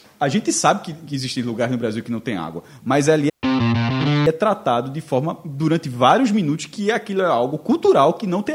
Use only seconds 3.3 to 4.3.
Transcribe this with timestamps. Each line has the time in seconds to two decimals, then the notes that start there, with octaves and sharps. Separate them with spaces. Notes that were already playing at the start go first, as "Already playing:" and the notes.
3.44 C3
3.60 A#2
3.75 A#2
3.90 C3
4.00 D#3
4.06 D3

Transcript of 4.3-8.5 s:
é tratado de forma, durante vários minutos, que aquilo é algo cultural que não tem